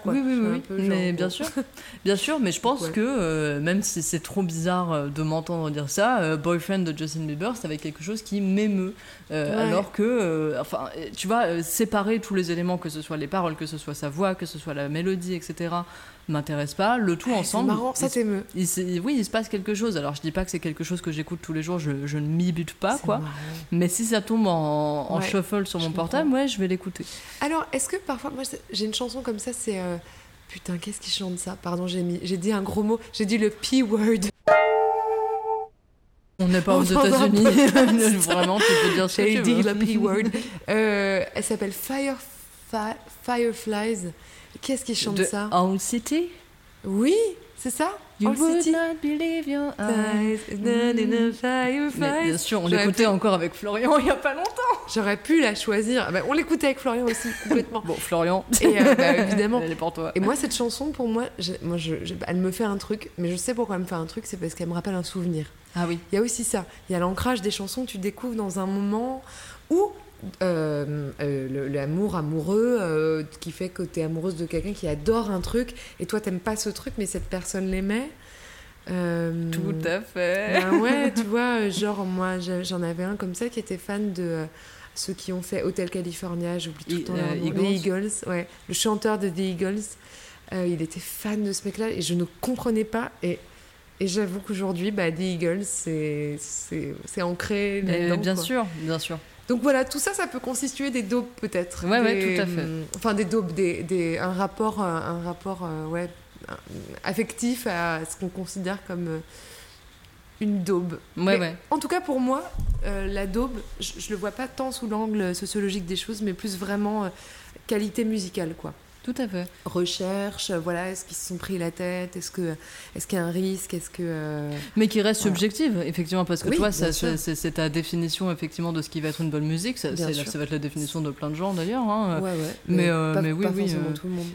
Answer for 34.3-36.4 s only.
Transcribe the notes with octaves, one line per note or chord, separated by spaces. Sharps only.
A4 D#5 F5 G5 A5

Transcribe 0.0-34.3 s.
quoi. Oui, oui, oui, peu genre, mais bien sûr, bien sûr, mais je pense Ouais. que euh, même si c'est trop bizarre euh, de m'entendre dire ça, euh, Boyfriend de Justin Bieber, ça va être quelque chose qui m'émeut. Ouais. Alors que, enfin, tu vois, séparer tous les éléments, que ce soit les paroles, que ce soit sa voix, que ce soit la mélodie, etc., m'intéresse pas. Le tout Ouais, ensemble. C'est marrant, ça t'émeut. il oui, il se passe quelque chose. Alors, je dis pas que c'est quelque chose que j'écoute tous les jours, je, je ne m'y bute pas, quoi. marrant. Mais si ça tombe en, en Ouais, shuffle sur mon portable, ouais, je vais l'écouter. Alors, est-ce que parfois, moi, j'ai une chanson comme ça, c'est. euh, Putain, qu'est-ce qui chante ça? Pardon, j'ai mis, j'ai dit un gros mot, j'ai dit le P-word.